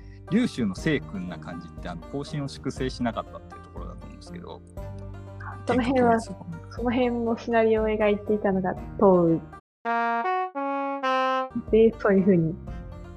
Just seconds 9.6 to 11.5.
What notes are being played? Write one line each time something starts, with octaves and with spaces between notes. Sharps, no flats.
A#3
F#4
C#4
C4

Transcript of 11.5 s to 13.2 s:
雨で、そういうふうに